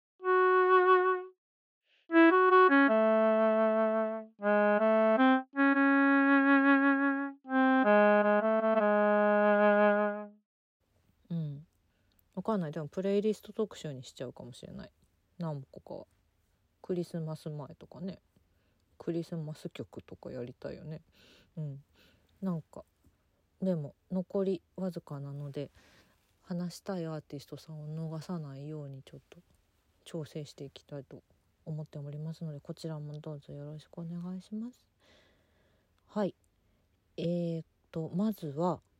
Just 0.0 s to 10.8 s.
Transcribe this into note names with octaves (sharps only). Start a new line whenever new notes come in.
F#4
E4
F#4
F#4
C#4
A3
G#3
A3
C4
C#4
C#4
C4
G#3
G#3
A3
A3
A3
G#3